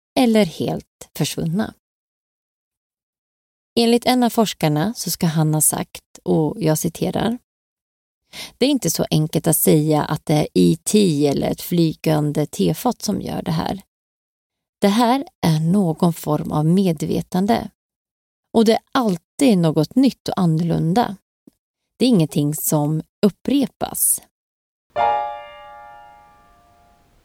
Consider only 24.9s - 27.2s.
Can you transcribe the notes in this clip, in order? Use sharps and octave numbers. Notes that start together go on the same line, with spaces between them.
D5 F5 G#5 A#5